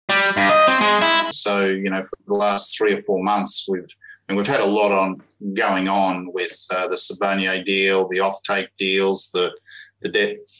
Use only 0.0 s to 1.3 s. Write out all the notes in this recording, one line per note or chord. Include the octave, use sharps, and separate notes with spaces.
G3
G2
D#5
C4
G#3
E4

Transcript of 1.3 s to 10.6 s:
So, you know, for the last three or four months, we've and we've had a lot on going on with uh, the Sibanye deal, the offtake deals, the the debt